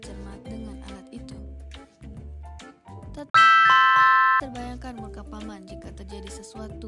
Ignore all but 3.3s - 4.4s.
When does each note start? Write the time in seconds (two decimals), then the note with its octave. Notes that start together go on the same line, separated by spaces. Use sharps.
3.34 E6 G6 B6 E7 G7
3.65 C6 E6 A6
3.96 C6 E6 A6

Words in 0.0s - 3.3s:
cermat dengan alat itu. Tak